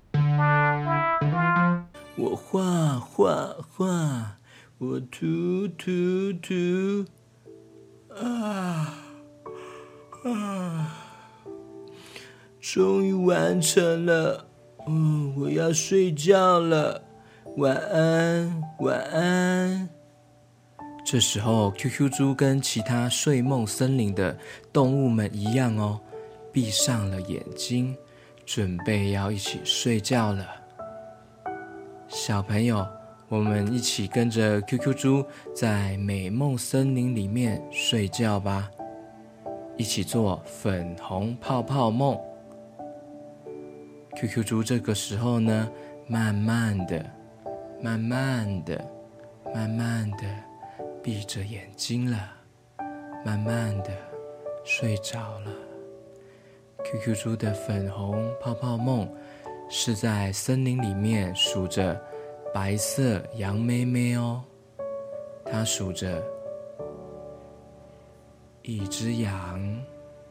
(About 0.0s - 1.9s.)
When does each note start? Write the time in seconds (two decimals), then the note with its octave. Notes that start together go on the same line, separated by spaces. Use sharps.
0.14 D3
0.38 D4
0.86 E4
1.21 D3
1.32 E3 F4
1.56 F3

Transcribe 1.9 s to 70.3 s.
我画画画，我涂涂涂，啊啊，终于完成了。嗯，我要睡觉了，晚安，晚安。这时候，QQ 猪跟其他睡梦森林的 动物们一样哦，闭上了眼睛，准备要一起睡觉了。小朋友，我们一起跟着 QQ 猪在美梦森林里面睡觉吧，一起做粉红泡泡梦。QQ 猪这个时候呢，慢慢的、慢慢的、慢慢的闭着眼睛了，慢慢的睡着了。QQ 猪的粉红泡泡梦 是在森林里面数着白色羊妹妹哦，它数着一只羊，